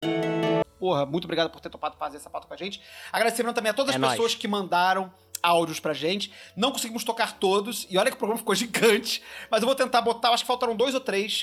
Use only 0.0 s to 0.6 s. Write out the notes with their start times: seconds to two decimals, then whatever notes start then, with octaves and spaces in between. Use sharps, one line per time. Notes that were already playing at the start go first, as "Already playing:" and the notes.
0.02 E3 A3 F#5
0.23 E5
0.43 E3 A3 D5